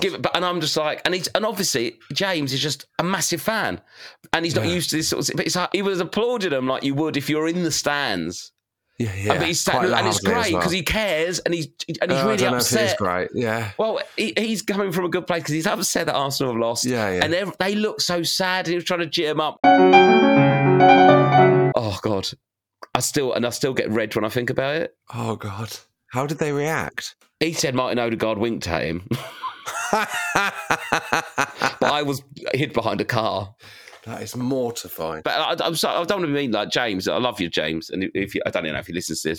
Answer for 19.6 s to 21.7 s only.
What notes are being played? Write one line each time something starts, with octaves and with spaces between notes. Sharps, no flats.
C#4 F#5
F#3
F#3 G5
A3
C#4
C#3
C#3
F#3
C#4 F#5
G5
F#3 F#5
C#3 D5
C#3
F#5
F#3 E5
C#3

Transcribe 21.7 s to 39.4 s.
Oh God, I still and I still get red when I think about it. Oh God. How did they react? He said Martin Odegaard winked at him, but I was hid behind a car. That is mortifying. But I, I'm sorry, I don't want to mean like James. I love you, James. And if you, I don't even know if he listens to this.